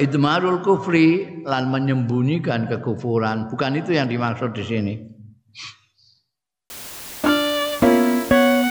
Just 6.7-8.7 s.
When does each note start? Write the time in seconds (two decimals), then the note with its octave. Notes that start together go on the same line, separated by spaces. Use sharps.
7.24 D4 D5 F6
7.82 A#3 B3 C#4 E4 F4
8.31 B3 C#5 F#5